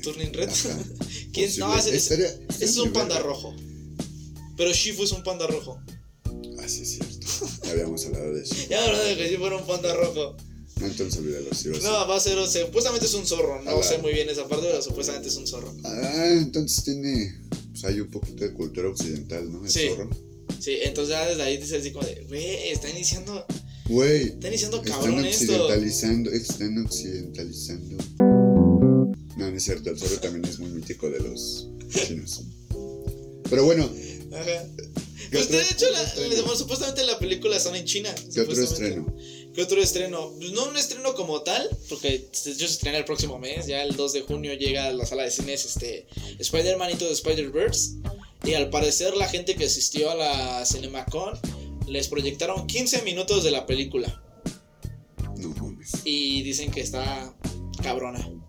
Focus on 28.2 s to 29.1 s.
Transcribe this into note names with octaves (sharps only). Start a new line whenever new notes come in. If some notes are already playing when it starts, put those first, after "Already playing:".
Already playing: G3 B3
B2
F2
C3